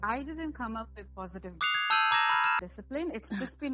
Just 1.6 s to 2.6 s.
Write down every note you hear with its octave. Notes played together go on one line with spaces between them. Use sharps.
D6 D#6 F#6 C7 C#7 F7
G#6
A5 E6 G6 G#6 D#7 F#7
A#5 D6 G#6 A#6 E7
B5 D6 F6 G#6
F6 E7